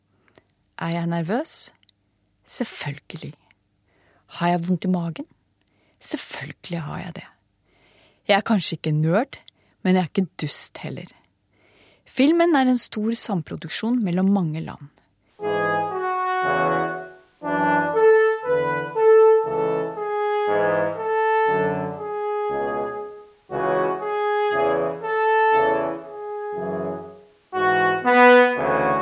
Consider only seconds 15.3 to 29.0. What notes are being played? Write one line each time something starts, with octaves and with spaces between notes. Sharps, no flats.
G#2 E3 G#4
F#4
E2 C#3 E3
F#2 E3 D4
A4
E2 D3 B4
A4
C#2 C#3 E3 A4
G#4
G#2 E3
A4
F#2 D3
G#4
C#2 B2
C#2 C#3 E3 F#4
G#4
E2 C#3 E3
A4
E2 C#3 E3
G#4
F#2 C#3 E3
G#2 E3 F#4
B3
D2 C#3 E3 F#4